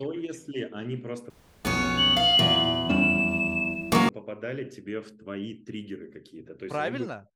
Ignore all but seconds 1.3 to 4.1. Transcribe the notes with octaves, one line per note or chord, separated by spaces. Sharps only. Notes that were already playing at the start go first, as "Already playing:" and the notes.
B1 F2 B3 C#4 C#5
F#7
F5
E2 A#2 E3 F#3
F2 G3 C#4 E7
C#3 E3 F#3 G#3 A#3 C#6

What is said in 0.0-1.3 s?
что, если они просто